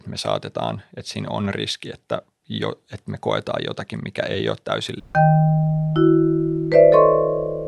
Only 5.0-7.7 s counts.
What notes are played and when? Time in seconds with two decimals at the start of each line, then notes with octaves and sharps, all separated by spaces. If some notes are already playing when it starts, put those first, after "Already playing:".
5.15 D#3 D#5 G5
5.96 E4 F#4
6.72 B4 C5 D5 E5
6.92 A4 C#5 D#5 C6 C#6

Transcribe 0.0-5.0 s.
että me saatetaan, että siinä on riski, että jo, että me koetaan jotakin, mikä ei ole täysin